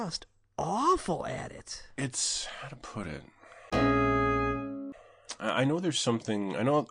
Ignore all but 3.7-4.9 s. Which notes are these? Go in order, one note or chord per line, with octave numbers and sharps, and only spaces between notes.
A#1 A#2 G#3 C4 C#4 G#4 E5